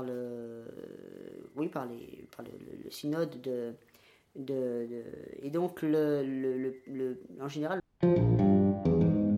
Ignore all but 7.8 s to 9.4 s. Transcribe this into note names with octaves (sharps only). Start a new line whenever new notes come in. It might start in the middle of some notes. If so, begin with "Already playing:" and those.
F3
A#1
G2
E2
G#2